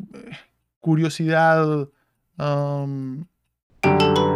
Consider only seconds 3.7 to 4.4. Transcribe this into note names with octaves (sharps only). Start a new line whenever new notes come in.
F#2 D3 G3 G4 G5
A4 A5
B4 B5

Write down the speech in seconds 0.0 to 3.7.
eh, curiosidad um,